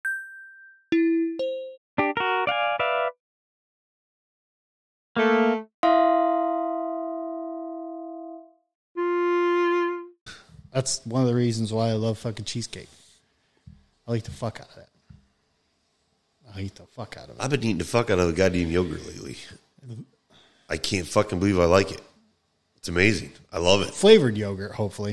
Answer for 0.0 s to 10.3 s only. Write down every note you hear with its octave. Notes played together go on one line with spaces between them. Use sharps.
G6
E4
C5
D4 G4
F#4 A#4
D5 F5 F#5 G#5
B4 D5 E5 F5
A3 A#3
E4 E5 F5 C6 D#6
F4